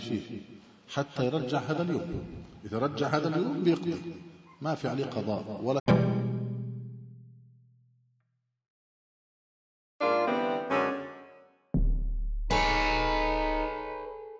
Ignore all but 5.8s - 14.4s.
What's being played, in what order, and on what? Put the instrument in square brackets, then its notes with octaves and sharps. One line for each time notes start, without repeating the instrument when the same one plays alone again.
[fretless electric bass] B2 E3 G3 G#3
[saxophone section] G#2 A#3 D4 F4
D3 E3 G3 B3 C4
F#2 D3 G#3 C#4
[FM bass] D1
[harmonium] D#4 [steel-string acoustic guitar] G#4 A4 [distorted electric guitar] B4 C#5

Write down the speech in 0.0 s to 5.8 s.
شيء حتى يرجع هذا اليوم إذا رجع هذا اليوم بيقضي ما في عليه قضاء ولا